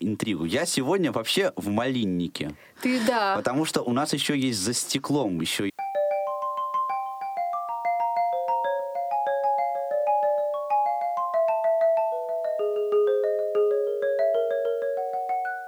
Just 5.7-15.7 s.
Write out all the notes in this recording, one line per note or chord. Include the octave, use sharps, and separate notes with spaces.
G5
D5
G5
C6
C6
C6
C6
G5
C6
G5
F5
D6
A#5
F5
A#5
F5
C5
A#5
C#5
C#5
F5
G#5
C#5
G#5
F5
C#5
D5
G#5
D5
D5
C#6
G#5
F5
F5
C6
E5
A5
E5
E5
A5
B4
E5
D#5
G#4
G#4
G#4
C5
D#5
D#5
G#4
C#5
A#4
C#5
E5
A#4
C#5
A#4
C#5
F#5
F#5
F#5
F#6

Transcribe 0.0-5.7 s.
интригу. Я сегодня вообще в малиннике. Ты да. Потому что у нас еще есть за стеклом, еще